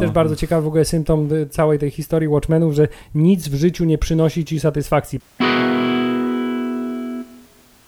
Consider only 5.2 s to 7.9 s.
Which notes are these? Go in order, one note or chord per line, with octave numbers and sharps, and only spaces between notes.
B3 E4 F#4 G#4 A#4 B4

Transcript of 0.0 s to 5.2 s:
też bardzo ciekawy w ogóle symptom całej tej historii Watchmenów, że nic w życiu nie przynosi ci satysfakcji.